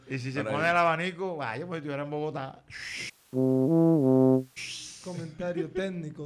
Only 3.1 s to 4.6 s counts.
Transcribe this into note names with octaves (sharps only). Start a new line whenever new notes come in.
C3
E3
C3